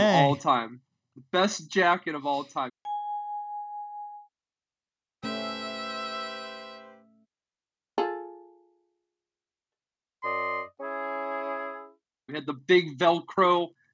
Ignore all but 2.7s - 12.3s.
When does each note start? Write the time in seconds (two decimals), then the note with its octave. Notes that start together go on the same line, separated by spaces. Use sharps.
2.85 G#5
5.24 A3 C#4 G4 B4 C5 E5 E6
7.98 F4 G#4 A4
10.24 F#2 D5 D#5 C6
10.80 C#4 E4 G#4